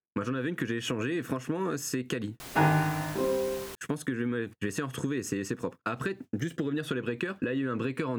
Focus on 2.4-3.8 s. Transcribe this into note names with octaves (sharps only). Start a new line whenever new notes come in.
G#1 D3 D#3 G#5 A#5 F#6
G3 C4